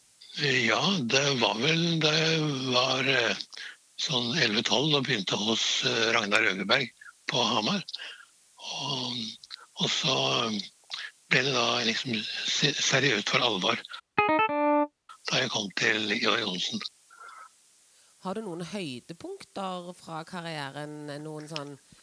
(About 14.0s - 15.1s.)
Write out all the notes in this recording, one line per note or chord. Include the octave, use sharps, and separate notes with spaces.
G#4
D#4
A4
D4